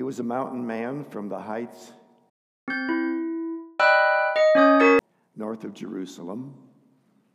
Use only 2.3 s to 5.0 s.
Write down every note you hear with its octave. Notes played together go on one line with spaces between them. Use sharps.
C4 G6
E4
D5 D#5 G5 B5 E6 F#6
D#5 C#7
C#4 C#5 D#6 G6
F#4 A#4 C#5 A6 C#7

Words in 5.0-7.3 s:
north of Jerusalem.